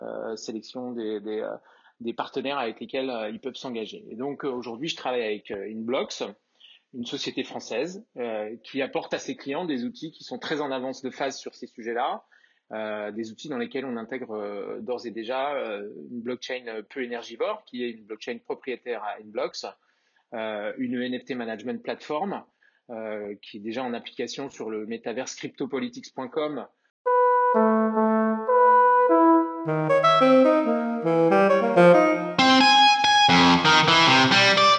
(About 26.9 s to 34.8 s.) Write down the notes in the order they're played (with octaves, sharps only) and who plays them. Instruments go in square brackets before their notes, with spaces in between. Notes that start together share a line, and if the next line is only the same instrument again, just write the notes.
[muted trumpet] B4
A3
A3
B4
E4
[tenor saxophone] D#3
C#5
E5
C4
D#4
A#3
E3
G3
C#5
A#3
F3
D#4
[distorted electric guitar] C4
G#5
G#5
F2
D#3
E3
C3
G3
D5